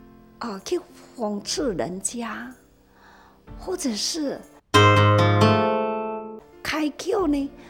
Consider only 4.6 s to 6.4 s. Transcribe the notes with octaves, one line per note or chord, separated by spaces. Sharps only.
G#2 C5
G#2
F3
A3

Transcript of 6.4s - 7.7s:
开口呢，